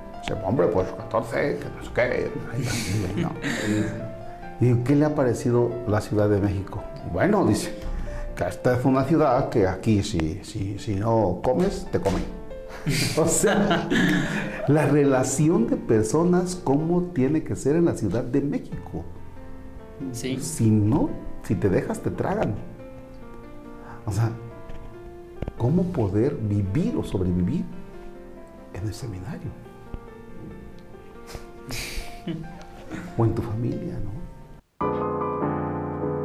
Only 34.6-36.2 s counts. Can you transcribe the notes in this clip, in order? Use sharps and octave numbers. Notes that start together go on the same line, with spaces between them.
F2 D3 G#3 B3 B5 D6
C6 D#6
B5 D6
F2 D3 G#3 B3
D3 G#3 B3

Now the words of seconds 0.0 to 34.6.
Dice, hombre, pues 14, que no sé qué. No. Y digo, ¿qué le ha parecido la Ciudad de México? Bueno, dice, que esta es una ciudad que aquí si, si, si no comes, te comen. O sea, la relación de personas, ¿cómo tiene que ser en la Ciudad de México? Sí. Si no, si te dejas, te tragan. O sea, ¿cómo poder vivir o sobrevivir en el seminario? o en tu familia, ¿no?